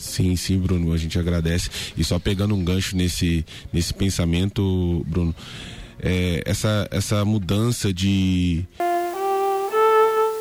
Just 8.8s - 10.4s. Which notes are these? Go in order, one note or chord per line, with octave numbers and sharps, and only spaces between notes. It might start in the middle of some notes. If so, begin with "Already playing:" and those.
Already playing: F4
G4
A4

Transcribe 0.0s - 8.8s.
Sim, sim, Bruno, a gente agradece. E só pegando um gancho nesse, nesse pensamento, Bruno. É, essa, essa mudança de